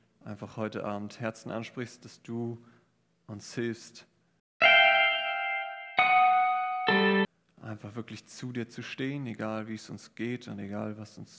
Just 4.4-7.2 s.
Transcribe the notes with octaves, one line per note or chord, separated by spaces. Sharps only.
E5 F5 G5
F#5 D#6
G3 A4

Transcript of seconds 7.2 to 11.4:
einfach wirklich zu dir zu stehen, egal wie es uns geht und egal was uns